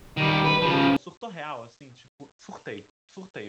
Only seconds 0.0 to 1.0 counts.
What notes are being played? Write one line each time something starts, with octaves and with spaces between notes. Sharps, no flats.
D#3 G3
B4
C#3 F3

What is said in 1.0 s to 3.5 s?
Surtou real, assim, tipo, surtei. Surtei.